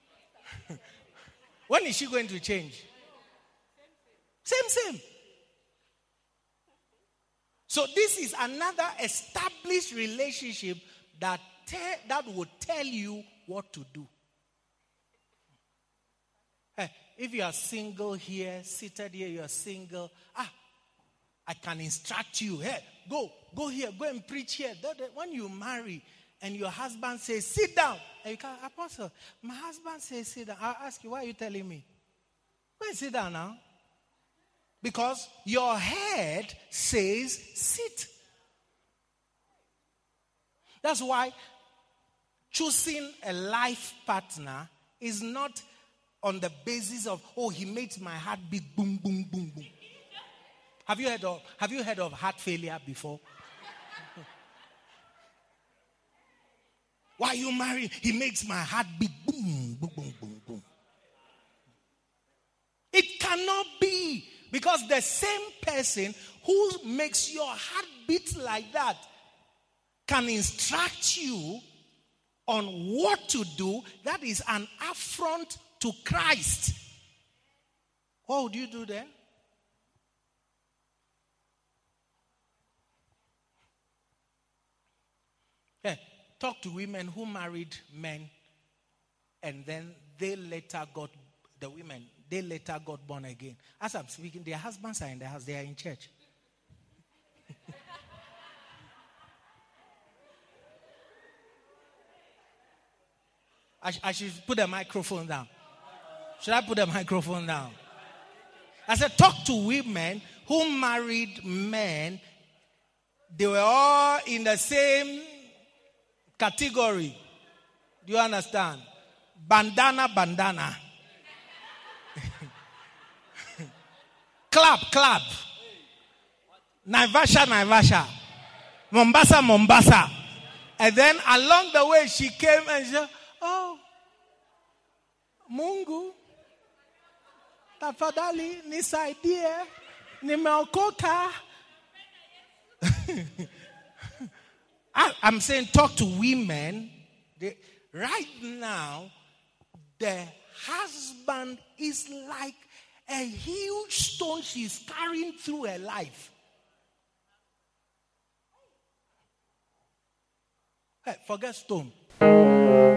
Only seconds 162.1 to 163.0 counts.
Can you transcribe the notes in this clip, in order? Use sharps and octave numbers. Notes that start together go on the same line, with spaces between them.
D#3 G#3
C#3
C3